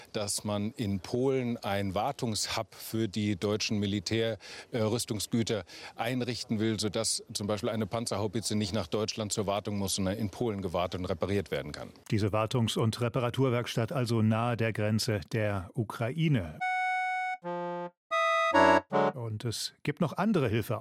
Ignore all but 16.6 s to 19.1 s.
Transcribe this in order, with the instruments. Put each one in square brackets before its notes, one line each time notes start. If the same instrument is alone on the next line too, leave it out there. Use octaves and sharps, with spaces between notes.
[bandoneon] F#5
F3
E5 D#6
F#2 D4 E4 C#5 A#5
D3 F#3 G#3